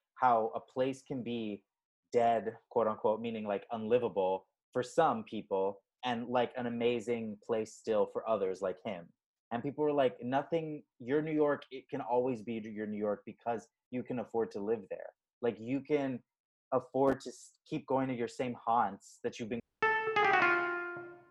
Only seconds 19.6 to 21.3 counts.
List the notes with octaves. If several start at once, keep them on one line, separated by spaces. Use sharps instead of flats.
A4
G#4
G4
F#4
F4